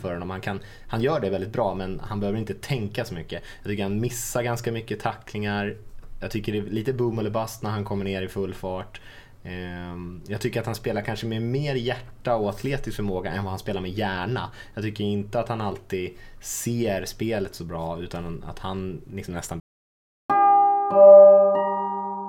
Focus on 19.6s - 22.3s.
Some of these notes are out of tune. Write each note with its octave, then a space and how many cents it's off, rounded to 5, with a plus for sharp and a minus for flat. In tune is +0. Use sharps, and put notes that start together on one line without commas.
G4 +45
G3 +10
A#5 +30